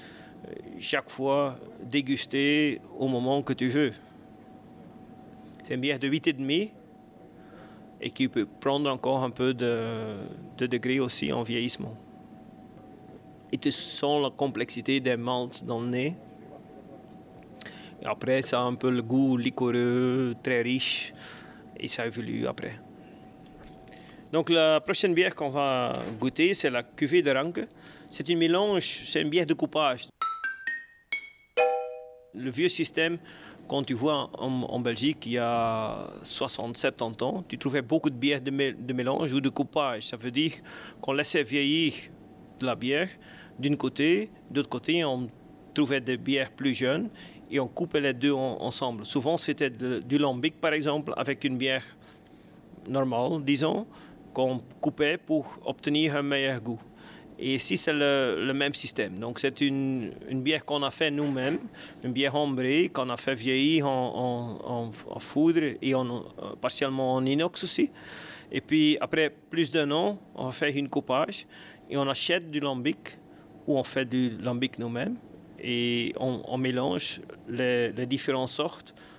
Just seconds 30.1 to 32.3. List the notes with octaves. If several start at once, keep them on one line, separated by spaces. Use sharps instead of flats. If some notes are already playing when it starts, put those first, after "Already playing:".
E6
G6
A#6
C#7
B4 D#5 G5 D#7